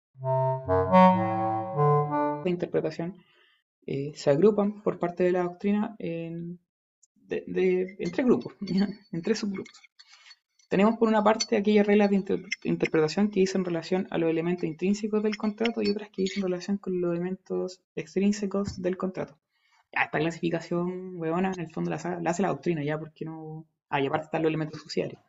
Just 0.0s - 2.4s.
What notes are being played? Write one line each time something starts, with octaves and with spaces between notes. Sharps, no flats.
C3
F#2
F#3
A2
D3
D4